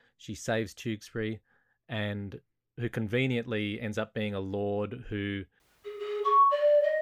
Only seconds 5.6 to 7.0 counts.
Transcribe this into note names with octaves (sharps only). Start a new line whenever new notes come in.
G#4
G#4
C#6
D5
D#5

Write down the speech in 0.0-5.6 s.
She saves Tewsbury, and who conveniently ends up being a lord who